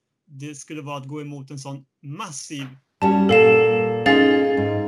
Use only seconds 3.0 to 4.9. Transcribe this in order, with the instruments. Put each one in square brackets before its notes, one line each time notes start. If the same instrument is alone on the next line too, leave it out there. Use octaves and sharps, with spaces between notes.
[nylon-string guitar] G3 C#4 F#4 [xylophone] A5
[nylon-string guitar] A#2 [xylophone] A4 F5 E7
[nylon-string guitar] C#4 D#4 F4 [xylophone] G#4 F5 A6
[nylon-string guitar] G#2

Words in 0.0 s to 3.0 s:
det skulle vara att gå emot en sån massiv